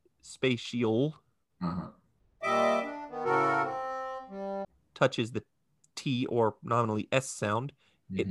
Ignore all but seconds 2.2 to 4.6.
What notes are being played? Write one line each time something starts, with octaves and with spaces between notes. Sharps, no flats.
A#2 G3 D#5 E5 D6
D4
D#3 B3
A2 C#3 F#4 A4 A#4
C4
G3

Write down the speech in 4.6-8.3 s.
touches the t or nominally s sound, it Mhm.